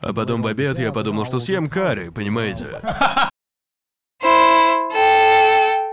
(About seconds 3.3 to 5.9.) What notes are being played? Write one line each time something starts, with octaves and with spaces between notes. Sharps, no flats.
E4 C5
A4 G5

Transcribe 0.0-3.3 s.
А потом в обед я подумал, что съем карри, понимаете?